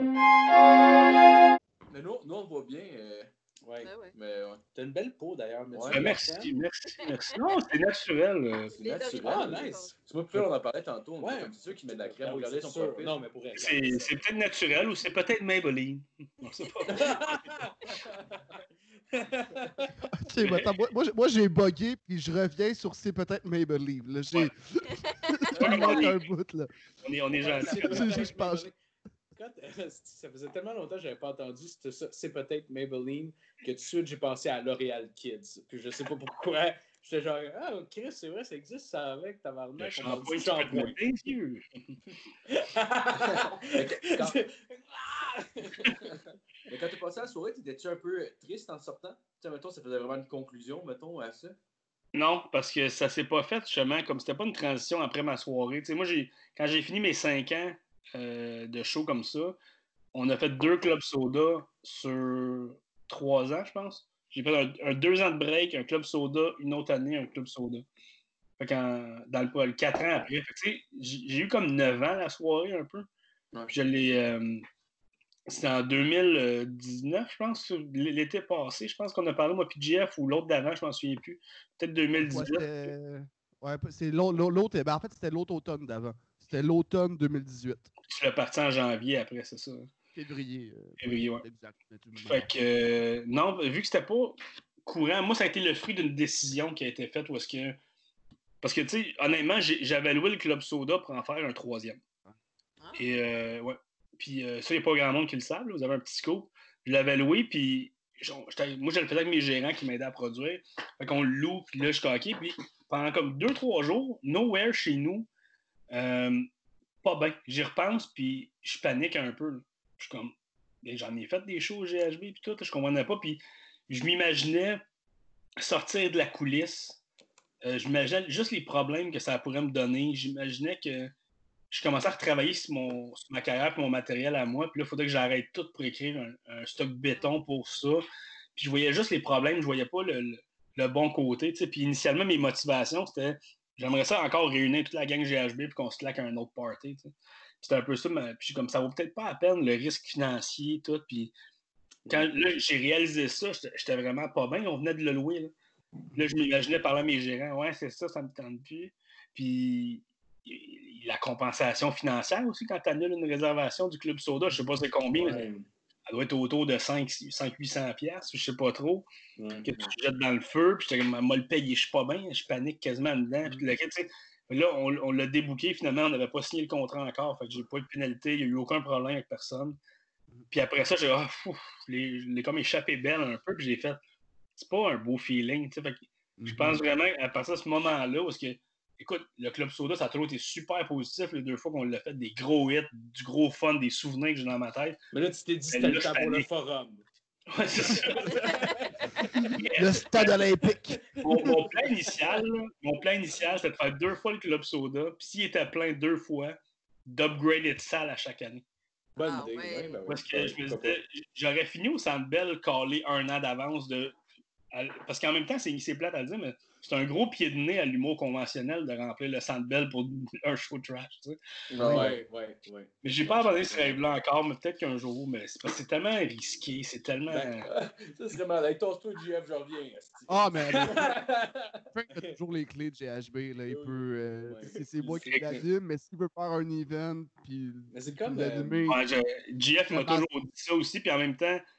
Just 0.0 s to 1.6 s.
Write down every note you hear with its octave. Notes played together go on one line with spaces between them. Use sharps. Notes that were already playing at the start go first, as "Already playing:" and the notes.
Already playing: C4
G#5 C6
C4 F4 G#4 C#5 F5
F5 G#5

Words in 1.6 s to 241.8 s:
Mais nous, nous, on voit bien. Ouais. Mais ouais. T'as une belle peau d'ailleurs. Ouais, merci, merci, merci. Non, c'est naturel. Euh, c'est naturel. Ah, nice. Tu vois, plus on en parlait tantôt. Ouais. C'est sûr qu'il met de la crème. Regardez son profil. Non, mais pour C'est peut-être naturel ou c'est peut-être Maybelline. On sait pas. ok, attends, moi, moi j'ai bugué puis je reviens sur c'est peut-être Maybelline. J'ai. un bout là. On est, on est gentil. Je ça faisait tellement longtemps que je n'avais pas entendu c'est peut-être Maybelline que tout de suite j'ai pensé à L'Oréal Kids. Puis je sais pas pourquoi. J'étais genre, ah, Chris, c'est vrai, ça existe ça avec ta marque. shampoing, shampoing. Mais quand tu es passé à la soirée, étais-tu un peu triste en sortant? Tu sais, mettons, ça faisait vraiment une conclusion, mettons, à ça? Non, parce que ça s'est pas fait, justement, comme c'était pas une transition après ma soirée. Tu sais, moi, quand j'ai fini mes cinq ans, euh, de show comme ça. On a fait deux clubs soda sur trois ans, je pense. J'ai fait un, deux ans de break, un club soda, une autre année, un club soda. Fait dans le, quatre ans après. J'ai eu comme neuf ans la soirée un peu. je l'ai. Euh, c'était en 2019, je pense, l'été passé. Je pense qu'on a parlé, moi, puis Jeff, ou l'autre d'avant, je m'en souviens plus. Peut-être 2019. Ouais, c'est l'autre. Ben, en fait, c'était l'autre automne d'avant. C'était l'automne 2018. Tu l'as parti en janvier après, c'est ça? Février. Euh, Février, ouais. Exact. Fait que, euh, non, vu que c'était pas courant, moi, ça a été le fruit d'une décision qui a été faite où est-ce que. Parce que, tu sais, honnêtement, j'avais loué le Club Soda pour en faire un troisième. Ah. Et, euh, ouais. Puis, ça, il n'y a pas grand monde qui le savent, vous avez un petit scoop. Je l'avais loué, puis moi, je le faisais avec mes gérants qui m'aidaient à produire. Fait qu'on le loue, puis là, je suis Puis pendant comme deux, trois jours, nowhere chez nous, euh, pas bien. J'y repense, puis je panique un peu. Je suis comme, ben, j'en ai fait des shows au GHB, puis tout, je comprenais pas. Puis je m'imaginais sortir de la coulisse. Euh, j'imaginais juste les problèmes que ça pourrait me donner. J'imaginais que je commençais à retravailler sur, mon, ma carrière et mon matériel à moi. Puis là, il faudrait que j'arrête tout pour écrire un, stock béton pour ça. Puis je voyais juste les problèmes, je voyais pas le, bon côté. Puis initialement, mes motivations, c'était j'aimerais ça encore réunir toute la gang GHB puis qu'on se claque un autre party. C'était un peu ça, mais puis comme ça vaut peut-être pas à peine le risque financier, tout. Puis quand j'ai réalisé ça, j'étais vraiment pas bien. On venait de le louer. Là, là je m'imaginais parler à mes gérants. Ouais, c'est ça, ça me tente plus. Puis la compensation financière aussi quand tu annules une réservation du Club Soda. Je sais pas c'est combien, mais elle doit être autour de 500-800 pièces je sais pas trop, que tu jettes dans le feu, puis j'étais comme, moi le payer, je suis pas bien, je panique quasiment dedans. là, on, l'a débouqué, finalement, on n'avait pas signé le contrat encore, fait que j'ai pas eu de pénalité, il n'y a eu aucun problème avec personne. Puis après ça, j'ai ah, les, comme échappé belle un peu, puis j'ai fait, c'est pas un beau feeling, je mm-hmm. pense vraiment, à partir de ce moment-là, parce que Écoute, le Club Soda, ça a toujours été super positif les deux fois qu'on l'a fait, des gros hits, du gros fun, des souvenirs que j'ai dans ma tête. Mais là, tu t'es dit que c'était le temps pour le forum. Ouais, c'est ça. le stade olympique. Mon, plan initial, mon plan initial, c'était de faire deux fois le Club Soda, puis s'il était plein deux fois, d'upgrader de salle à chaque année. Bonne ah, idée. Ben Parce que j'aurais fini au Centre Bell calé un an d'avance de parce qu'en même temps, c'est c'est plate à dire, mais c'est un gros pied de nez à l'humour conventionnel de remplir le Centre Bell pour un show trash. Tu sais. Ouais, ouais, ouais. Mais j'ai pas abandonné ce rêve-là encore, mais peut-être qu'un jour, mais c'est parce que c'est tellement risqué, c'est tellement. Ben, ça serait mal. Avec ton toi GF, je reviens. Ah, mais Frank a toujours les clés de GHB. Là, il Oui, peut, euh, ouais. c'est- C'est moi qui l'anime, mais s'il veut faire un event, puis Mais c'est comme. euh, l'animer, Ouais, je- GF m'a toujours dit ça aussi, puis en même temps,